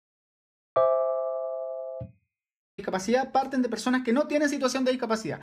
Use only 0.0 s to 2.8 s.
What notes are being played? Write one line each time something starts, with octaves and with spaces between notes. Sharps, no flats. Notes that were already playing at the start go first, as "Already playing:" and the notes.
C5 E5 G#5 D6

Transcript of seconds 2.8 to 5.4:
discapacidad parten de personas que no tienen situación de discapacidad.